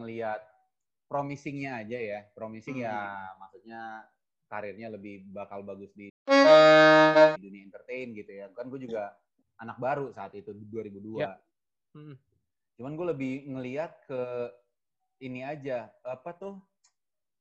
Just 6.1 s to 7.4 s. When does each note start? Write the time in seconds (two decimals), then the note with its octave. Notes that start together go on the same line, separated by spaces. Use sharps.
6.30 C#4
6.44 D#3 D#4
7.15 D#3 D#4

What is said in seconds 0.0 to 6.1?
ngelihat promisingnya aja ya. Promising ya maksudnya karirnya lebih bakal bagus di